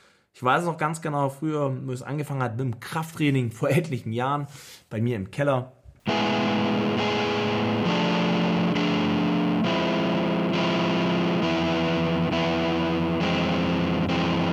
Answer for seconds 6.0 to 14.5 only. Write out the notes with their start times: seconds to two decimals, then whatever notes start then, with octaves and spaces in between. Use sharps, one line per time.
6.08 A2 G#3 B3 E4 G#4
6.97 A2 G#3 B3 E4 G#4
7.85 F3 A3 D4 G#4
8.75 F3 A3 D4 G#4
9.64 F3 G#3 C4 E4
10.53 F3 G#3 C4 E4
11.42 F2 E3 B3 E4
12.31 F2 E3 B3 E4
13.20 F2 E3 G#3 C4
14.09 F2 E3 G#3 C4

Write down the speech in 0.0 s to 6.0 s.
Ich weiß noch ganz genau, früher, wo es angefangen hat mit dem Krafttraining vor etlichen Jahren bei mir im Keller